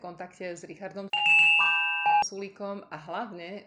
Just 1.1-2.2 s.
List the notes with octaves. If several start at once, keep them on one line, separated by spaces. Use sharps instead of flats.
G#5 F7
E7
F7
B5 D6 G6
G#5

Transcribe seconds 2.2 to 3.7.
Sulíkom a hlavne